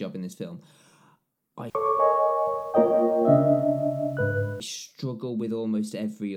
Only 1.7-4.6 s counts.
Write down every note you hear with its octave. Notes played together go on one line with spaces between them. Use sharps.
A4 C#5 C#6 D6
A#4 C#5 D#5 G#5 C#6
A#3 F4 A#4 C#5 D#5 G5
C#3 D4 D#5 E5
G#2 B4 F#6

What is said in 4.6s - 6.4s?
struggle with almost every